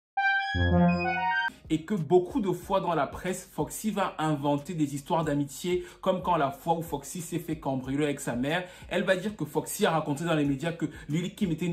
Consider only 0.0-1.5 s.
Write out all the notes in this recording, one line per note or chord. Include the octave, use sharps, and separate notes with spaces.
G5
G#6
F2
F3
D#7
F#5
A#5
G6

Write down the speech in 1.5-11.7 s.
et que beaucoup de fois dans la presse, Foxy va inventer des histoires d'amitié, comme quand la fois où Foxy s'est fait cambrioler avec sa mère. Elle va dire que Foxy a raconté dans les médias que Lil Kim était une